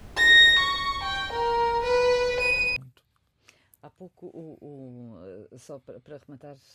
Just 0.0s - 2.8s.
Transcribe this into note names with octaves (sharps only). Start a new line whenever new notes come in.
A#6
C#6
G5
A#4
B4
D#7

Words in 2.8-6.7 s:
muito. Há pouco, o, o, só para, para rematar,